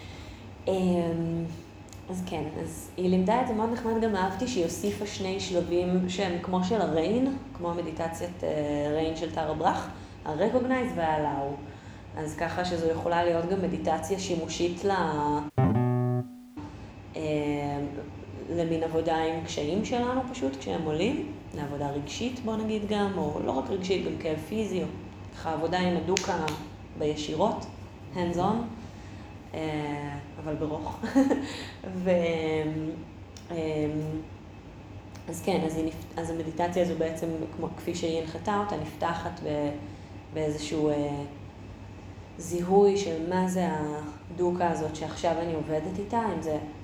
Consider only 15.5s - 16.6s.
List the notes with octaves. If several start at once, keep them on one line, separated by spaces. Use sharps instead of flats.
C3
F2
A2
B2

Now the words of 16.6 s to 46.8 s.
אה, למין עבודה עם קשיים שלנו פשוט, כשהם עולים, לעבודה רגשית בוא נגיד גם, או לא רק רגשית, גם כאב פיזי, או ככה עבודה עם הדוקה בישירות, hands on. אה, אבל ברוך. ו... אה, אז כן, אז, היא, אז המדיטציה הזו בעצם, כמו, כפי שהיא הנחתה אותה, נפתחת באיזשהו זיהוי של מה זה הדוקה הזאת שעכשיו אני עובדת איתה, אם זה